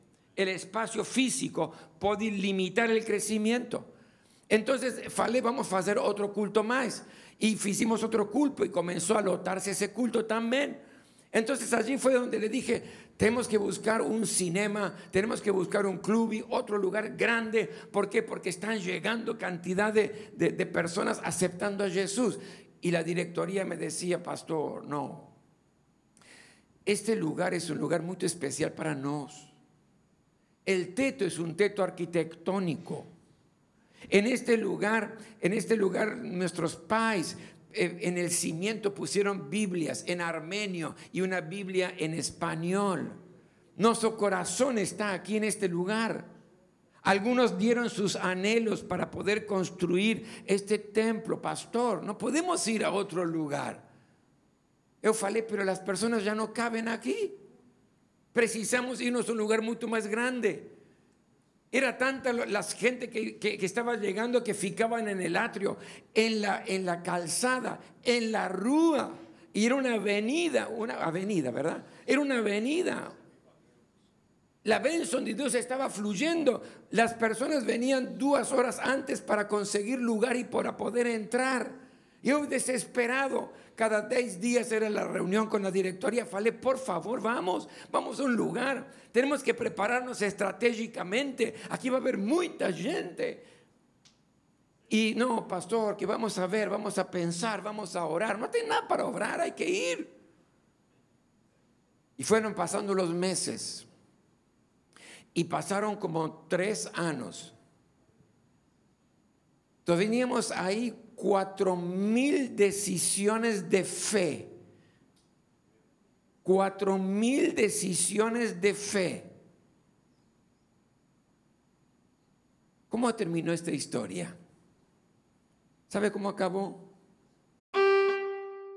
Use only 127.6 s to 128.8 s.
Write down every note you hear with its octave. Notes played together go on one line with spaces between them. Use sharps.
G4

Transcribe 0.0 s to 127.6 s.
El espacio físico puede limitar el crecimiento. Entonces, falé, vamos a hacer otro culto más. Y hicimos otro culto y comenzó a lotarse ese culto también. Entonces allí fue donde le dije, tenemos que buscar un cinema, tenemos que buscar un club y otro lugar grande. ¿Por qué? Porque están llegando cantidad de, de personas aceptando a Jesús. Y la directoría me decía, pastor, no, este lugar es un lugar muy especial para nos. El teto es un teto arquitectónico. En este lugar, en este lugar nuestros pais en el cimiento pusieron Biblias en armenio y una Biblia en español. Nuestro corazón está aquí en este lugar. Algunos dieron sus anhelos para poder construir este templo, pastor. No podemos ir a otro lugar. Yo falei, pero las personas ya no caben aquí. Precisamos irnos a un lugar mucho más grande. Era tanta la gente que, estaba llegando que ficaban en el atrio, en la, en la calzada, en la rúa. Y era una avenida, una avenida, ¿verdad? Era una avenida. La bendición de Dios estaba fluyendo. Las personas venían dos horas antes para conseguir lugar y para poder entrar. Yo desesperado, cada 10 días era la reunión con la directoría. Falé, por favor, vamos, vamos a un lugar. Tenemos que prepararnos estratégicamente. Aquí va a haber mucha gente. Y no, pastor, que vamos a ver, vamos a pensar, vamos a orar. No hay nada para orar, hay que ir. Y fueron pasando los meses. Y pasaron como tres años. Entonces veníamos ahí cuatro mil decisiones de fe. Cuatro mil decisiones de fe. ¿Cómo terminó esta historia? ¿Sabe cómo acabó?